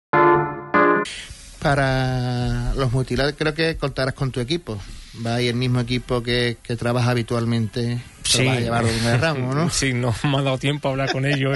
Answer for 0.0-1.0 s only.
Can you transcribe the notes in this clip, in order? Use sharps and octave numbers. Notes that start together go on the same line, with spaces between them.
D3 G#3 D4 F4
F3 G#3 D4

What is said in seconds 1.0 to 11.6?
para los mutilados creo que contarás con tu equipo. Va ahí el mismo equipo que, que trabaja habitualmente. Sí. Va a llevar un ramo, ¿no? Sí, no me ha dado tiempo a hablar con ellos.